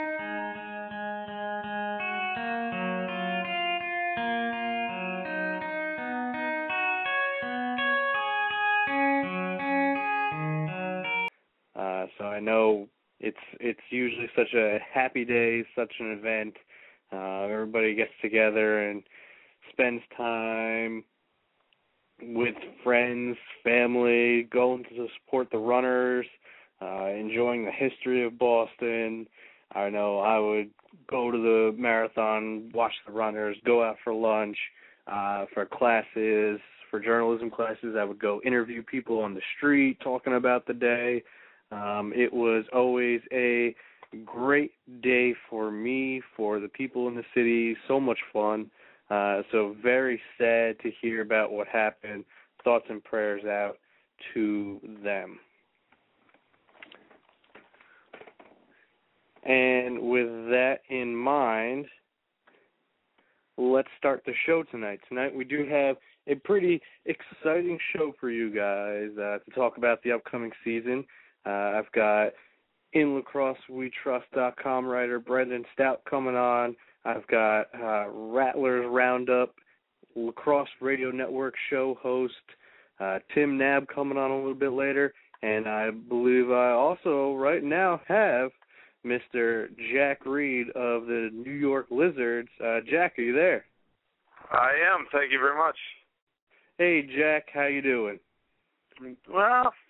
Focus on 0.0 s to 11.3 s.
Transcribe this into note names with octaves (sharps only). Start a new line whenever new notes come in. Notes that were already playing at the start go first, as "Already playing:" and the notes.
Already playing: D#4
G#3
G#3
G#3
G#3
G#3
F#4
A#3
F#3
F4
F4
F4
A#3
F4
F#3
D#4
D#4
B3
D#4
F#4
C#5
B3
C#5
G#4
G#4
C#4
F#3
C#4
G#4
D#3
F#3
A#4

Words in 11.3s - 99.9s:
Uh, so I know it's it's usually such a happy day, such an event. Uh, everybody gets together and spends time with friends, family, going to support the runners, uh, enjoying the history of Boston. I know I would go to the marathon, watch the runners, go out for lunch, uh, for classes, for journalism classes. I would go interview people on the street talking about the day. Um, it was always a great day for me, for the people in the city. So much fun. Uh, so very sad to hear about what happened. Thoughts and prayers out to them. And with that in mind, let's start the show tonight. Tonight we do have a pretty exciting show for you guys uh, to talk about the upcoming season. Uh, I've got in lacrossewetrust.com writer Brendan Staudt coming on. I've got uh, Rattlers Roundup, Lacrosse Radio Network show host uh, Tim Knab coming on a little bit later, and I believe I also right now have Mr. Jack Reid of the New York Lizards. Uh, Jack, are you there? I am. Thank you very much. Hey, Jack, how you doing? Well,